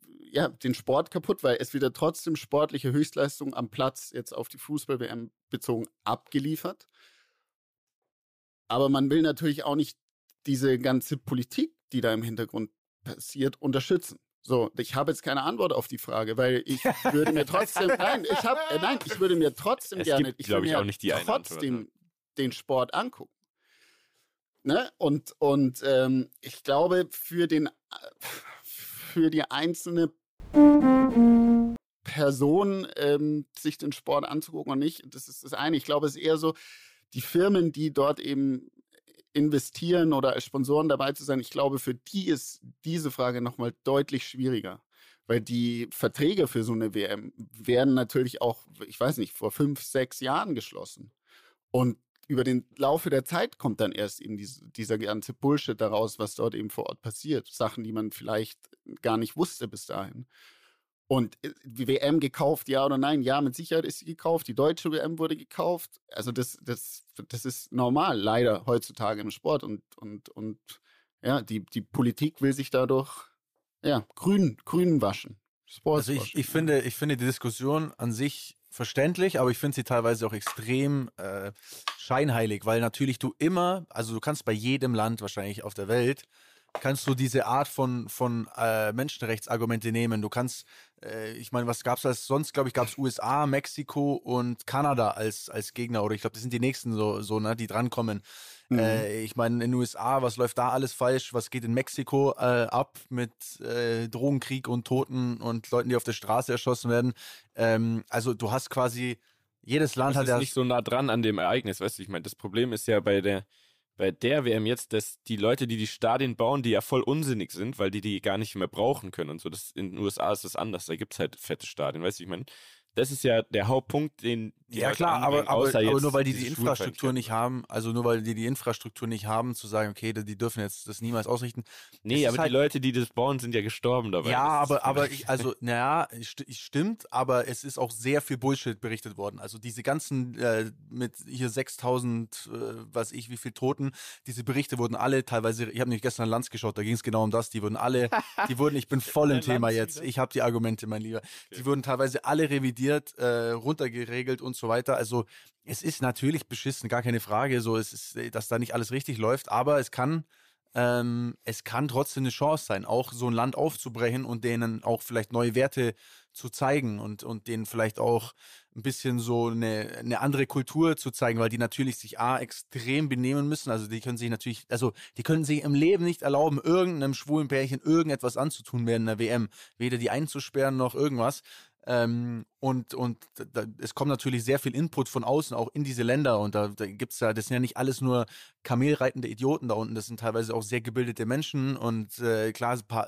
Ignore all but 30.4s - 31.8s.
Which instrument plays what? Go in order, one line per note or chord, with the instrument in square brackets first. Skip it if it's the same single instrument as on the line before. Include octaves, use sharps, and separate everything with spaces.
[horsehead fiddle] D4
C4
A#3